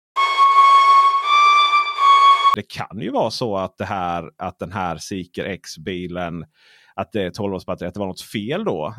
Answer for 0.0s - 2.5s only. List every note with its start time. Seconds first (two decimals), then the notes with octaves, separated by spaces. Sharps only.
0.18 C#6
0.53 C#6
1.26 D6
1.99 C#6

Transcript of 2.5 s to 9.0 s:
Det kan ju vara så att, det här, att den här Seeker X-bilen att eh, det är 12-voltsbatteri, att det var något fel då.